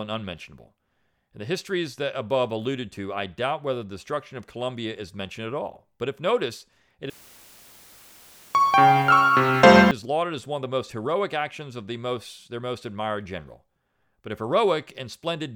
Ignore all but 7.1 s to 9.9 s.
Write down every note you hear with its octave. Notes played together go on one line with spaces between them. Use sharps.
C#6
C#3 G5
C#6 E6 F6
C3
F2 G3 A3 C5 F5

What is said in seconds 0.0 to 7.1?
and unmentionable. In the histories that above alluded to, I doubt whether the destruction of Columbia is mentioned at all. But if noticed, it